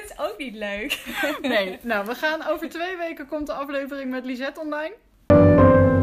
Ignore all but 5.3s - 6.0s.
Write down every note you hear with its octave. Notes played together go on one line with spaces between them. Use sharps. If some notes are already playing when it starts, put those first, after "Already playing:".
Already playing: G1 F#2 E3 D4 D5
C4 C5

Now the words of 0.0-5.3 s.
is ook niet leuk. Nee, nou, we gaan over twee weken komt de aflevering met Lisette online.